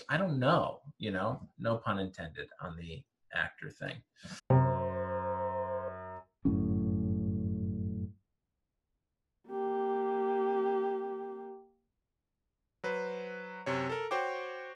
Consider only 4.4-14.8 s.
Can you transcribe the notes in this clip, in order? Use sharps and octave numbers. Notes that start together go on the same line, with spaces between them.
F#2 C3 C5
G1 F#2 A2 C#4
A#3 G4
F#3 B4 C5
F#2 C3 C#5
A4 A#4
F#4 C5 C#5 G5 D6